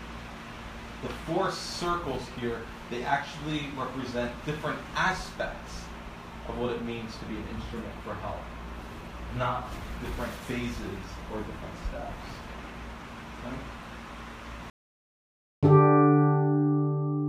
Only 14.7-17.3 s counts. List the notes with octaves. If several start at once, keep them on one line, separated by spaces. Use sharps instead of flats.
D3 D4 G4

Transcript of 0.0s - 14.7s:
The four circles here, they actually represent different aspects of what it means to be an instrument for help, not different phases or different steps. Okay?